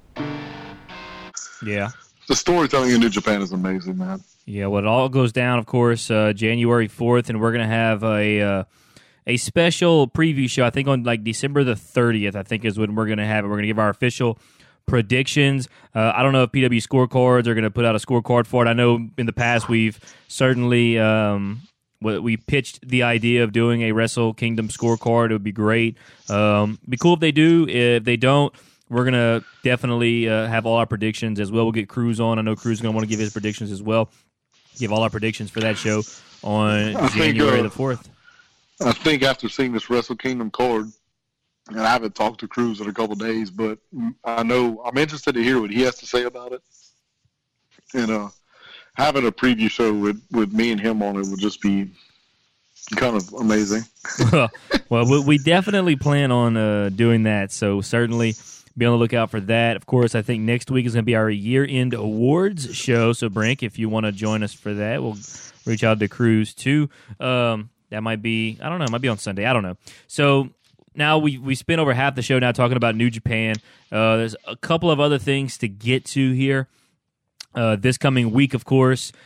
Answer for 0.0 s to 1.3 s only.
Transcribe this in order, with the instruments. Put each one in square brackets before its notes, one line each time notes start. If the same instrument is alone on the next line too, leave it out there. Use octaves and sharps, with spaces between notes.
[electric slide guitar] G2 A4 A#4 [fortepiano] B2 D3
[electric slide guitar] F#3 D#4 C5